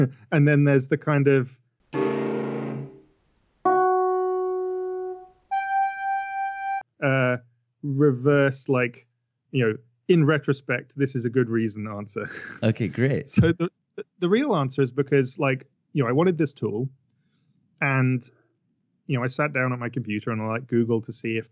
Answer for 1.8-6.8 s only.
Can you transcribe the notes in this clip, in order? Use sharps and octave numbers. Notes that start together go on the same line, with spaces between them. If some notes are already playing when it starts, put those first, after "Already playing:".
C#3 A3 D#4 G4 A4 A#4
F#4
G5